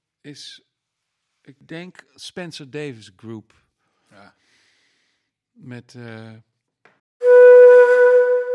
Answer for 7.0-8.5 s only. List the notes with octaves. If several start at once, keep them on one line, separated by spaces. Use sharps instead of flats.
B4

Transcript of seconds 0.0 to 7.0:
is, ik denk, Spencer Davis Group. Ja. Met, eh,